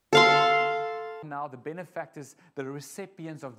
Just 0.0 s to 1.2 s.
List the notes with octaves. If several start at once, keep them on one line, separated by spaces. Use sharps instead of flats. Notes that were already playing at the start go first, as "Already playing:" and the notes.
A4 F5 C6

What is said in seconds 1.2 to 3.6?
now the benefactors, the recipients of